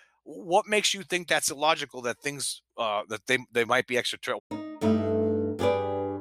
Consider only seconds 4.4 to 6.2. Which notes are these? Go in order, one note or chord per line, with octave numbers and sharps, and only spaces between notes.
D#4
G2 A3 D#4 E4
G2 G4 G#4 B4 D5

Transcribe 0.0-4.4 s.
what makes you think that's illogical? That things uh, that they they might be extraterrestrial.